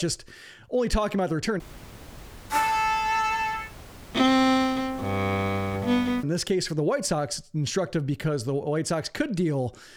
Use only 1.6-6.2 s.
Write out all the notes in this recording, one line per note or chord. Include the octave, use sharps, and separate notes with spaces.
G#4 A4 A5
C4
G2
B3